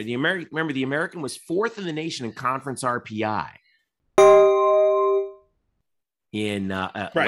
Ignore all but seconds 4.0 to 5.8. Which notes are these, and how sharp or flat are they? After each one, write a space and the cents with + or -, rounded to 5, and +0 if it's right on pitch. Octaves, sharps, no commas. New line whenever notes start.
G4 +0 D#5 +0 C6 +0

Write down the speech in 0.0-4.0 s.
The American, remember, the American was fourth in the nation in conference RPI